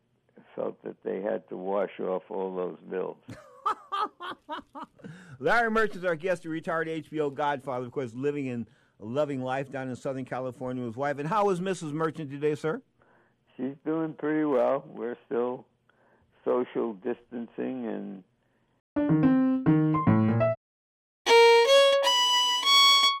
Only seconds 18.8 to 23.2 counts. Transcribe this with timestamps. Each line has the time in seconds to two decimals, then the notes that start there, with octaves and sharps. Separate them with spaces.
18.96 D4
19.09 D#3
19.23 C4
19.66 D#3
19.94 C6
20.07 A2
20.28 A#2
20.40 E5
21.26 A#4
21.66 C#5
22.04 B5
22.64 C#6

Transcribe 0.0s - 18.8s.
felt that they had to wash off all those bills. Larry Merchant is our guest, a retired HBO godfather, of course, living in a loving life down in Southern California with his wife. And how is Mrs. Merchant today, sir? She's doing pretty well. We're still social distancing and